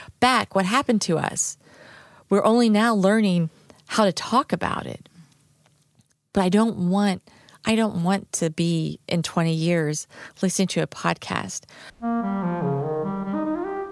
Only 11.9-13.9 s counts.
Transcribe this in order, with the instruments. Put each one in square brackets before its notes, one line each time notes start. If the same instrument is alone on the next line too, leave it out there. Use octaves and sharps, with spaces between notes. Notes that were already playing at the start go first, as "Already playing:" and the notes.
[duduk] A#3
G3
F3
C#3
D#3
G3
G3
D#4
D#4
F4
G4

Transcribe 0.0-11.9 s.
back what happened to us. We're only now learning how to talk about it. But I don't want I don't want to be in 20 years listening to a podcast